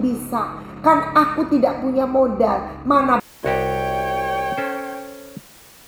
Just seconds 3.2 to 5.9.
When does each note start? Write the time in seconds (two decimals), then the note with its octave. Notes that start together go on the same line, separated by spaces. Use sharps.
3.45 C2 F#4 G4 C#5 G5
4.57 C#4 A4 C5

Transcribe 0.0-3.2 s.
bisa Kan aku tidak punya modal. Mana